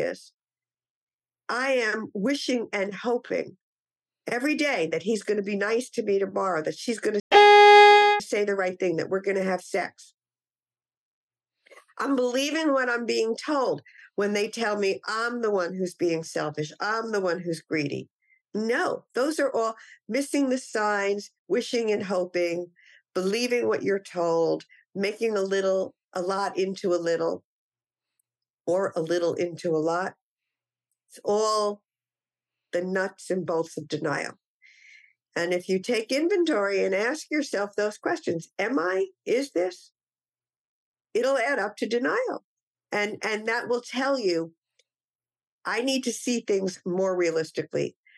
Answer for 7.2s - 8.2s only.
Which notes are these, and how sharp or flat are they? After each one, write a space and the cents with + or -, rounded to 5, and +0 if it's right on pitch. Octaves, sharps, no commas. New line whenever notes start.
G#4 -10